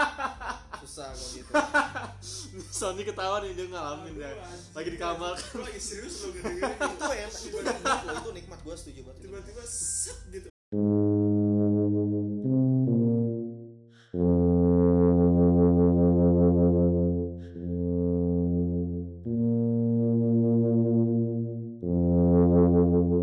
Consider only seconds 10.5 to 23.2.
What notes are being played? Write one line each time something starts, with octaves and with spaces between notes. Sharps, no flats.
G#2
C3
A#2
F2
F2
A#2
F2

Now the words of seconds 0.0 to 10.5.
Susah kalau gitu. Sony ketawa nih dia ngalamin ya. Lagi di kamar. Gue lagi serius lo gede-gede itu ya itu nikmat loh itu nikmat gue setuju banget. Itu. tiba-tiba set gitu.